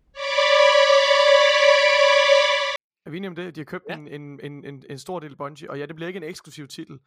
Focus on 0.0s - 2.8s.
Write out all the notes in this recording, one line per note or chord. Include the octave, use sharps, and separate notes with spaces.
C#5 D5 B5 D6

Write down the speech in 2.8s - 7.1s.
Er vi enige om det? De har købt Ja. en, en, en, en, en stor del Bungie, og ja, det bliver ikke en eksklusiv titel.